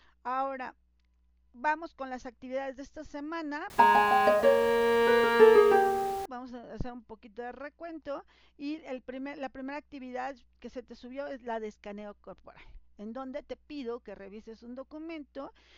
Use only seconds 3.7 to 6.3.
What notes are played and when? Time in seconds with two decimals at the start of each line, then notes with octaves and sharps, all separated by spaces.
3.78 G#3 A#5
3.95 G#5
4.11 G5
4.27 D#5
4.43 A#3 C#5
5.07 B4
5.23 A#4
5.39 A4
5.55 G#4
5.71 G4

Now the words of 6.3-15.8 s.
Vamos a hacer un poquito de recuento. Y el primer, la primera actividad que se te subió es la de escaneo corporal en donde te pido que revises un documento